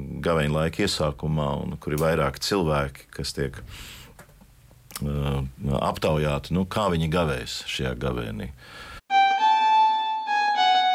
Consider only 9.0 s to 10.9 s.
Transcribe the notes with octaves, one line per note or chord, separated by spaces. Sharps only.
G5
A5
G#5
F#5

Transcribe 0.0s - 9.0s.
gaveņa laika iesākumā, un kur ir vairāki cilvēki, kas tiek aptaujāti, nu, kā viņi gavēs šajā gavēnī.